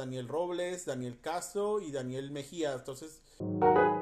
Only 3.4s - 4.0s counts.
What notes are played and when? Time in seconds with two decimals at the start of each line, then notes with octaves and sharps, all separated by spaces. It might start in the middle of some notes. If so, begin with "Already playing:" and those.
Already playing: G#2 D#3 F#3
3.62 F#4 A#4
3.75 G#4 B4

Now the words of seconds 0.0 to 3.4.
Daniel Robles, Daniel Castro y Daniel Mejía. Entonces